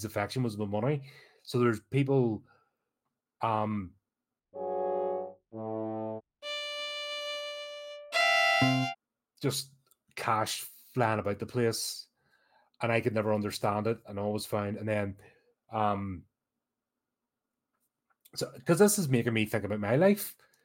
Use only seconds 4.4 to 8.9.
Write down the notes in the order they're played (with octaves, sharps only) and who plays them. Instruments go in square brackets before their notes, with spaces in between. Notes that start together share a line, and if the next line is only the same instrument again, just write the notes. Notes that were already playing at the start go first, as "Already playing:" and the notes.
[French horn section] G2 F#3 F#4 G#4 C#5
A2
[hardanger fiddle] D5
[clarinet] E5 [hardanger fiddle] F5 G5
[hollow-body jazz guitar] C3